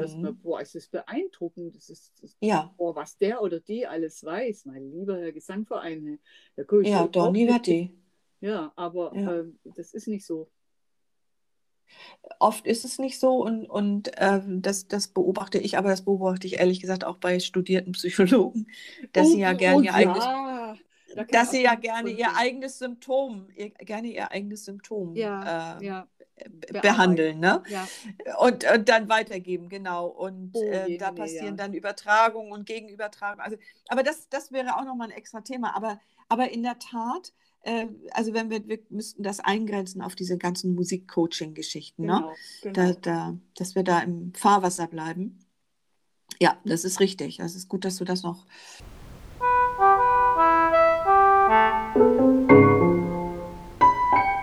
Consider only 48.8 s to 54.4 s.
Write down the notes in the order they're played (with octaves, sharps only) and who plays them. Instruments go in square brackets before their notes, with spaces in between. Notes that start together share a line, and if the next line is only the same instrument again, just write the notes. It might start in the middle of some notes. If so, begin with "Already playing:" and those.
[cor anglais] B4
G4
B4
E4
E5
G4
A3
[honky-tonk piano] B3 A4
C4
G#1 G#2 C#3 B4 C#6 C7
F3
B5
G5 C#7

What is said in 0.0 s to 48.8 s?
erstmal, boah, ist das beeindruckend. Das ist, das, Ja, boah, was der oder die alles weiß. Mein lieber Herr Gesangverein. Da gucke ich ja, Donny Vatti. Ja, aber Ja. ähm, das ist nicht so. Oft ist es nicht so und, und ähm, das, das beobachte ich, aber das beobachte ich ehrlich gesagt auch bei studierten Psychologen, dass sie ja Oh, gerne oh, ihr eigenes, ja. Da dass sie ja gerne ihr eigenes Symptom, ihr, gerne ihr eigenes Symptom Ja, äh, ja, b- behandeln, ne? ja. Und, und dann weitergeben, genau. Und Oh, äh, da passieren dann Übertragungen und Gegenübertragungen. Also, aber das, das wäre auch nochmal ein extra Thema. Aber, aber in der Tat, äh, also wenn wir, wir müssten das eingrenzen auf diese ganzen Musik-Coaching-Geschichten, ne? Genau, Da, genau. da, dass wir da im Fahrwasser bleiben. Ja, das ist richtig. Das ist gut, dass du das noch